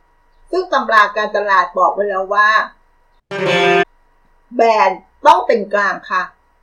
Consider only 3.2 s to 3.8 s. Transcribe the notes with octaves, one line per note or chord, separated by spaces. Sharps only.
G3
F#3
F3 G3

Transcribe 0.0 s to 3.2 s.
ซึ่งตำราการตลาดบอกไว้แล้วว่า